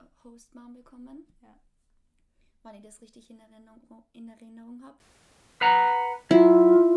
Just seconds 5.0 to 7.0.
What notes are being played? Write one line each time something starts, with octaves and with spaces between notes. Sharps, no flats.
B4 F#5 A#5
F#3 E4 F4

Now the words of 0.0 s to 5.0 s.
Hostmom bekommen. Ja. Wenn ich das richtig in Erinnerung, in Erinnerung habe.